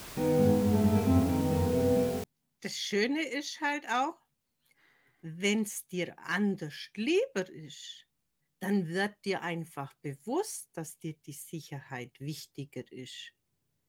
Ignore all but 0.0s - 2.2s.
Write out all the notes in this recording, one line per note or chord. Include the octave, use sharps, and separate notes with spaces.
D#3 B3
G#2
G#2
A3
G#2 A3
A#3
F2 C4
C#4
D#3 C4
B3
F2 A#3
B3
C3
B3
F2 A#3